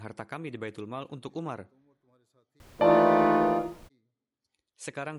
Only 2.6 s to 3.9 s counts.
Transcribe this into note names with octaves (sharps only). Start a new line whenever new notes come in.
D#2 E3 A3 D#4 F4 B4 D5 A5